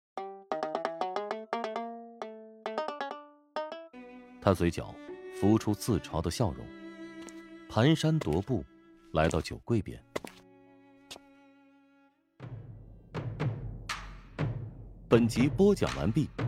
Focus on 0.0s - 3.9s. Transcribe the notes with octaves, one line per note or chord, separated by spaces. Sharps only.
G3
D#3
D#3
E3
E3
F#3
G#3
A3
A#3
A3
A#3
A3
A3
D#4
D4
C#4
D4
D#4
E4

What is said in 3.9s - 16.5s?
他嘴角浮出自嘲的笑容。蹒跚踱步，来到酒柜边。本集播讲完毕，